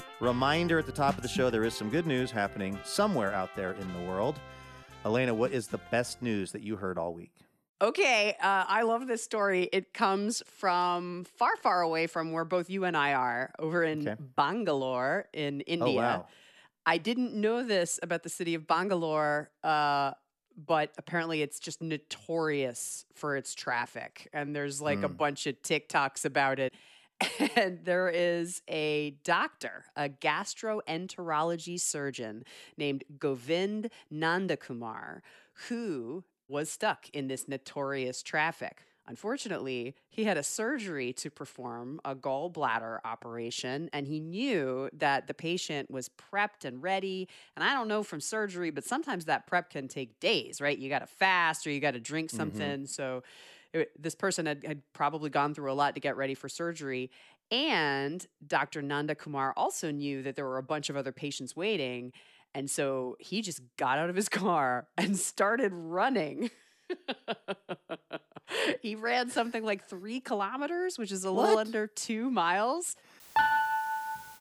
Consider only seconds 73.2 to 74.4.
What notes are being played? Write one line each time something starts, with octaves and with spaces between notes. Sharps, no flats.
A5 F#6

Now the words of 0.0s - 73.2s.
reminder at the top of the show. There is some good news happening somewhere out there in the world. Elena, what is the best news that you heard all week? Okay, uh, I love this story. It comes from far, far away from where both you and I are, over in Okay. Bangalore in India. Oh, wow. I didn't know this about the city of Bangalore, uh, but apparently it's just notorious for its traffic. And there's like a Hmm. bunch of TikToks about it. And there is a doctor, a gastroenterology surgeon named Govind Nandakumar, who was stuck in this notorious traffic. Unfortunately, he had a surgery to perform, a gallbladder operation, and he knew that the patient was prepped and ready. And I don't know from surgery, but sometimes that prep can take days, right? You got to fast or you got to drink mm-hmm. something. So it, this person had, had probably gone through a lot to get ready for surgery. And Dr. Nandakumar also knew that there were a bunch of other patients waiting. And so he just got out of his car and started running. he ran something like three kilometers, which is a little under two miles.